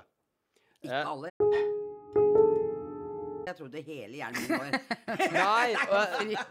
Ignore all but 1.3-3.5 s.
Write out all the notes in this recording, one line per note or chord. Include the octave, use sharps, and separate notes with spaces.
G#4
G#4
A4